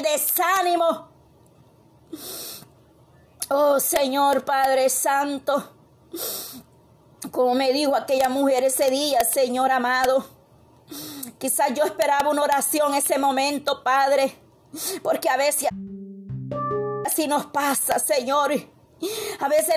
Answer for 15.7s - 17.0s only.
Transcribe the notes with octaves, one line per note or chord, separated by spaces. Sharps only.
G3
G#3
C3
D5
G#4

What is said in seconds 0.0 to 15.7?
desánimo. Oh Señor Padre Santo, como me dijo aquella mujer ese día, Señor amado, quizás yo esperaba una oración ese momento, Padre, porque a veces